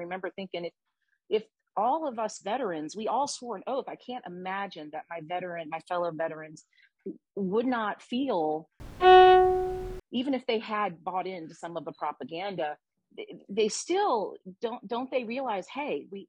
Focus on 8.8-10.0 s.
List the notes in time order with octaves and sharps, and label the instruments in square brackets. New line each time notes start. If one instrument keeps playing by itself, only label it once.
[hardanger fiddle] F#4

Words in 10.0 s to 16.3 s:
even if they had bought into some of the propaganda they still don't don't they realize hey we,